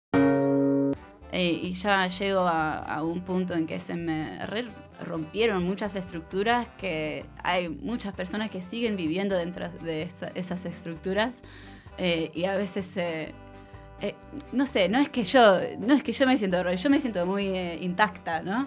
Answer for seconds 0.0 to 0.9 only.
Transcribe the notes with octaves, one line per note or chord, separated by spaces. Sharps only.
C#3 A#4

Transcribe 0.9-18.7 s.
eh, y ya llego a, a un punto en que se me rompieron muchas estructuras que hay muchas personas que siguen viviendo dentro de esa- esas estructuras eh, y a veces se eh, no sé, no es que yo, no es que yo me siento yo me siento muy eh, intacta, ¿no?